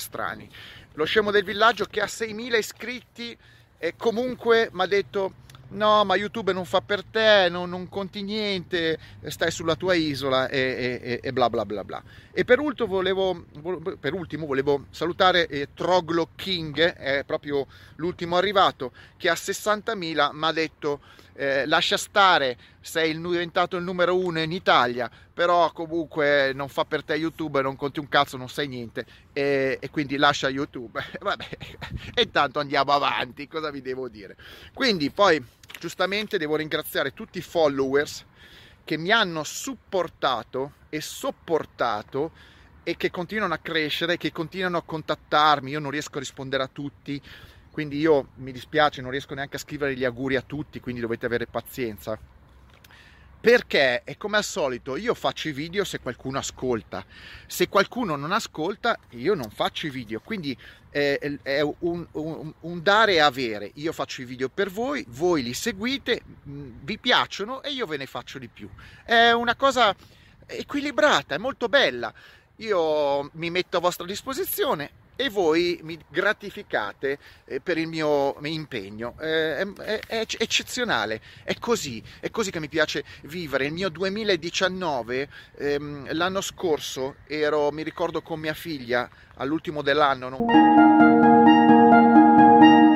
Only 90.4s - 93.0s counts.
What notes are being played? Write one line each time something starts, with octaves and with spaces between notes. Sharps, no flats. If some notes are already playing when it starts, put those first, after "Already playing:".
Already playing: A#3
A#5
D#4 G#5
D#4 F5
A#3 F5
A#3 G#5
D#4 A#5
A#3 G#5
A#3 F5
D#4 G#5
A#3 G#5
D#4 A#5